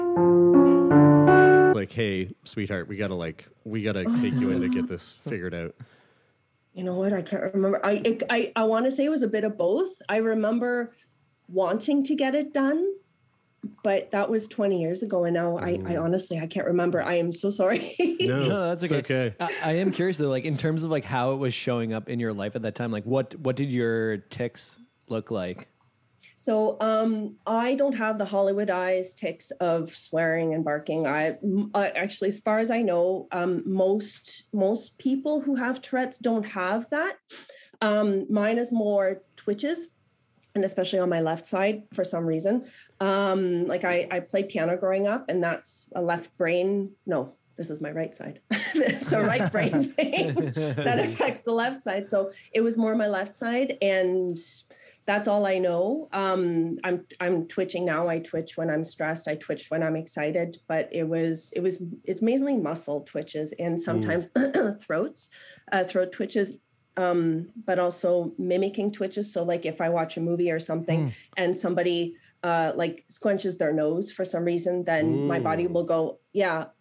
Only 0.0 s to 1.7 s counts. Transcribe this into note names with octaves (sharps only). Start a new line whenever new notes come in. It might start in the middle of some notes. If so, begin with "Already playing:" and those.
Already playing: F4
F3
C#4
D3
F#4